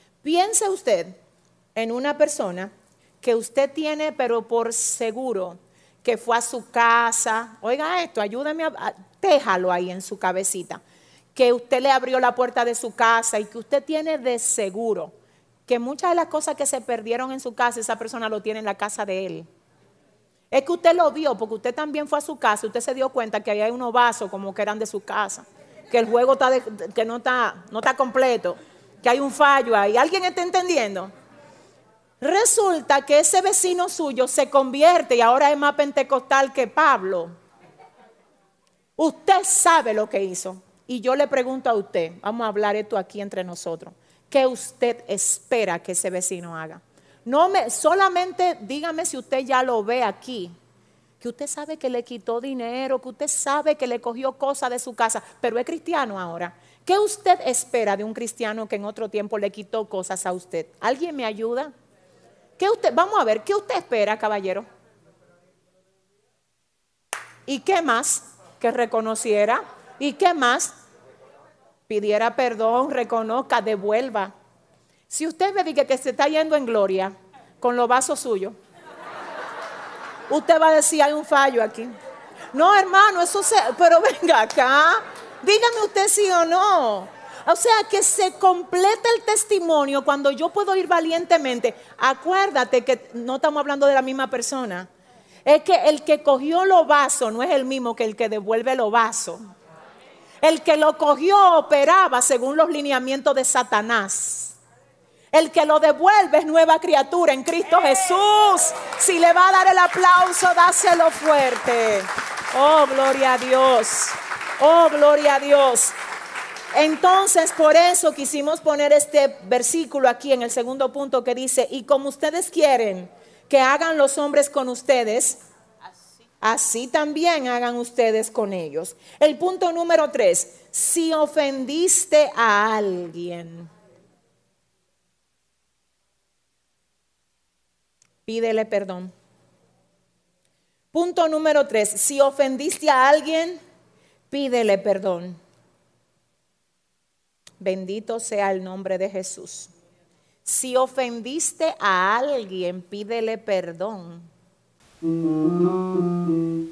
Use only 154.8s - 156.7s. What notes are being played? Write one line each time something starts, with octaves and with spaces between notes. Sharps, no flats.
E3
D#3
F3
F3
F#3
F3
E3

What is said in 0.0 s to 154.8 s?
Piense usted en una persona que usted tiene, pero por seguro, que fue a su casa. Oiga esto, ayúdame a, téjalo ahí en su cabecita. Que usted le abrió la puerta de su casa y que usted tiene de seguro que muchas de las cosas que se perdieron en su casa, esa persona lo tiene en la casa de él. Es que usted lo vio porque usted también fue a su casa, usted se dio cuenta que ahí hay unos vasos como que eran de su casa, que el juego está que no está, no está completo, que hay un fallo ahí. ¿Alguien está entendiendo? Resulta que ese vecino suyo se convierte y ahora es más pentecostal que Pablo. Usted sabe lo que hizo. Y yo le pregunto a usted, vamos a hablar esto aquí entre nosotros. ¿Qué usted espera que ese vecino haga? No me, solamente dígame si usted ya lo ve aquí, que usted sabe que le quitó dinero, que usted sabe que le cogió cosas de su casa, pero es cristiano ahora. ¿Qué usted espera de un cristiano que en otro tiempo le quitó cosas a usted? ¿Alguien me ayuda? ¿Qué usted, vamos a ver, ¿qué usted espera, caballero? ¿Y qué más? Que reconociera. ¿Y qué más? Pidiera perdón, reconozca, devuelva. Si usted me dice que se está yendo en gloria con los vasos suyos, usted va a decir, hay un fallo aquí. No, hermano, eso se... Pero venga acá, dígame usted sí o no. O sea, que se completa el testimonio cuando yo puedo ir valientemente. Acuérdate que no estamos hablando de la misma persona. Es que el que cogió los vasos no es el mismo que el que devuelve los vasos. El que lo cogió operaba según los lineamientos de Satanás. El que lo devuelve es nueva criatura en Cristo Jesús. Si le va a dar el aplauso, dáselo fuerte. Oh, gloria a Dios. Oh, gloria a Dios. Entonces, por eso quisimos poner este versículo aquí en el segundo punto que dice, y como ustedes quieren que hagan los hombres con ustedes, así también hagan ustedes con ellos. El punto número tres, si ofendiste a alguien, pídele perdón. Punto número tres, si ofendiste a alguien, pídele perdón. Bendito sea el nombre de Jesús. Si ofendiste a alguien, pídele perdón.